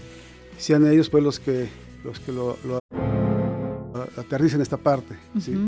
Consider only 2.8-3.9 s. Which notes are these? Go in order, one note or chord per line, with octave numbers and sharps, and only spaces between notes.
C#2 A2 F3 G#3 A3 C4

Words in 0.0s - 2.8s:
sean ellos pues los que los que lo,